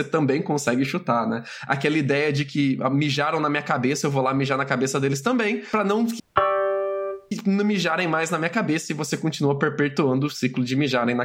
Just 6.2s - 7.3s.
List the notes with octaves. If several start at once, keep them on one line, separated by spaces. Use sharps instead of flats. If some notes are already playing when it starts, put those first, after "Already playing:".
G4 D5 G5 C#6 E6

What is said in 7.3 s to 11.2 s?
não mijarem mais na minha cabeça e você continua perpetuando o ciclo de mijarem na